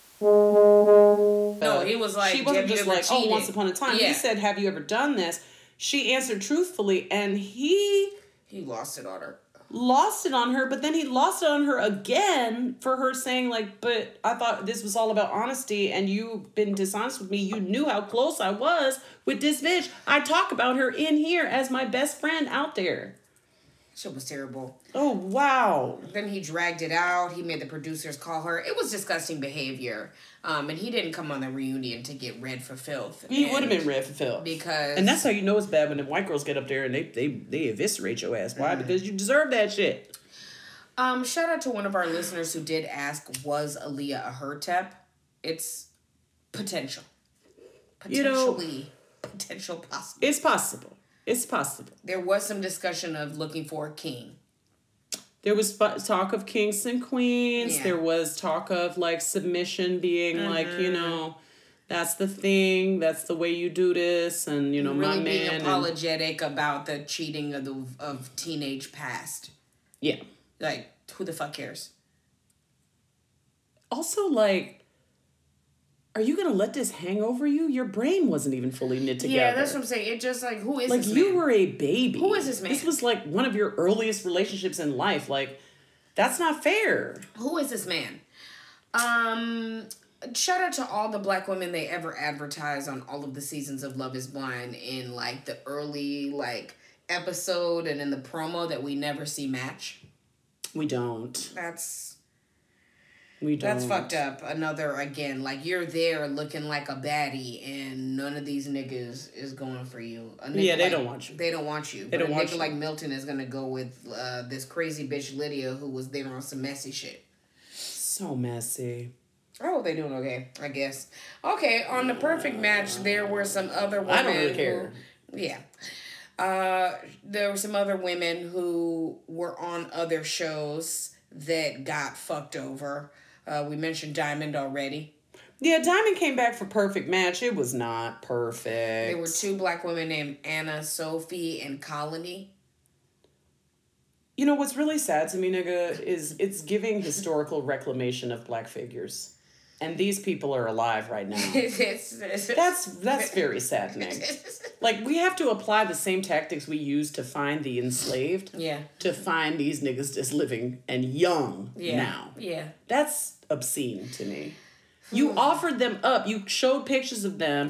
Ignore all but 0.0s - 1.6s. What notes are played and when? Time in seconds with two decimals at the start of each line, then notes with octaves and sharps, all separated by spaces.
0.22 G#3
0.52 G#3
0.84 G#3
1.14 G#3